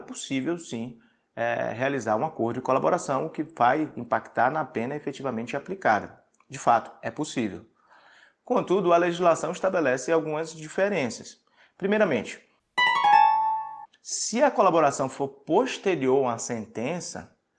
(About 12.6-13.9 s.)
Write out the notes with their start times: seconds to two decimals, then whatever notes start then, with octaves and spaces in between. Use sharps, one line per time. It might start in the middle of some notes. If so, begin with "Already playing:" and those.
12.78 B5
12.86 A#5
12.95 C#6
13.04 G#5
13.13 A5